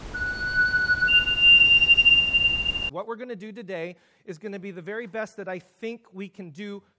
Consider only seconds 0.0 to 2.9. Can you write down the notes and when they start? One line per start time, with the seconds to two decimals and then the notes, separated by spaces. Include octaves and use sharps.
0.14 F#6
1.07 F7